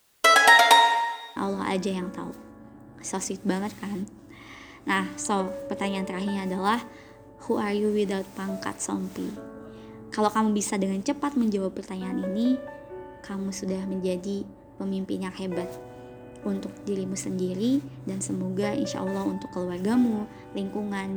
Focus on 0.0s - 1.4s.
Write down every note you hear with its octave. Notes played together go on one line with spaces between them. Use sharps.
E5
G#5
A#5
F5
A#5